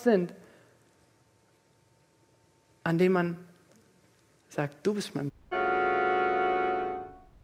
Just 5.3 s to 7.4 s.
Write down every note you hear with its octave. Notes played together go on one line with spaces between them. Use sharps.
G2 C#3 A3 F4 F#4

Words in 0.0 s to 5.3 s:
sind, an dem man sagt, du bist mein